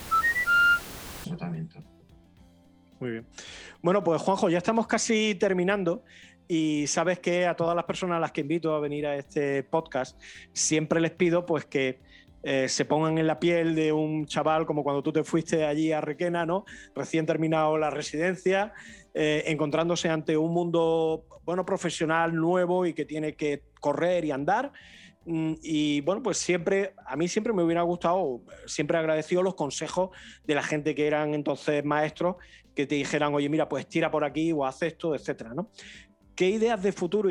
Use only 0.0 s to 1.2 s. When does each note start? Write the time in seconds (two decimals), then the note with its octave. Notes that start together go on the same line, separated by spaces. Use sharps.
0.11 E6
0.23 A#6
0.35 B6
0.46 F6